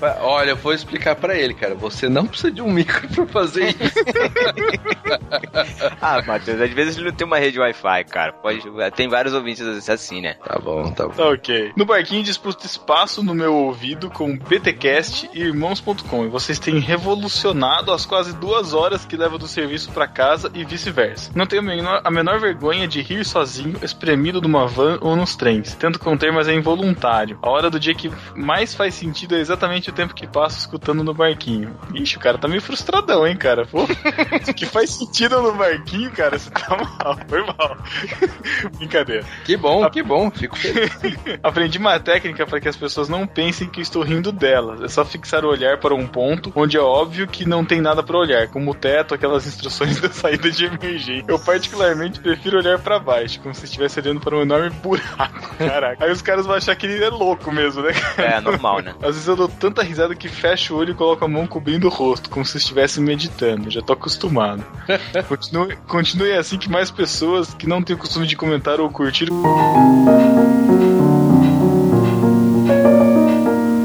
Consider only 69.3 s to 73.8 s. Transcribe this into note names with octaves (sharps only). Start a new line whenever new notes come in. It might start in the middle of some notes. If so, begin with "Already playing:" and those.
Already playing: F3
D#3 A#5
A5
C3 G#5
A#3 D#5
A#3
F#3
D3
F2
F#3
A#2
A#3
A#2
C#5
A#3 D5
D5
D#4
A#3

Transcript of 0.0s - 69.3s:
Pa- Olha, eu vou explicar pra ele, cara. Você não precisa de um micro pra fazer isso. Ah, Matheus, às vezes ele não tem uma rede Wi-Fi, cara. Pode, tem vários ouvintes assim, né? tá bom, tá bom. Tá ok. No barquinho espaço no meu ouvido com BTcast e irmãos.com. E vocês têm revolucionado as quase duas horas que leva do serviço pra casa e vice-versa. Não tenho a menor, a menor vergonha de rir sozinho, espremido numa van ou nos trens. Tento conter, mas é involuntário. A hora do dia que mais faz sentido é exatamente o tempo que passo escutando no barquinho. Ixi, o cara tá meio frustradão, hein, cara? Pô, que faz sentido no barquinho, cara, você tá mal. Foi mal. Brincadeira. Que bom, que bom. Fico feliz. Aprendi uma técnica para que as pessoas não pensem que estou rindo delas. É só fixar o olhar para um ponto onde é óbvio que não tem nada para olhar, como o teto, aquelas instruções da saída de emergência. Eu particularmente prefiro olhar para baixo, como se estivesse olhando para um enorme buraco. Caraca. Aí os caras vão achar que ele é louco mesmo, né? É, normal, né? Às vezes eu dou tanta risada que fecho o olho e coloco a mão cobrindo o rosto, como se estivesse meditando. Já tô acostumado. Continue, continue assim que mais pessoas que não têm o costume de comentar ou curtir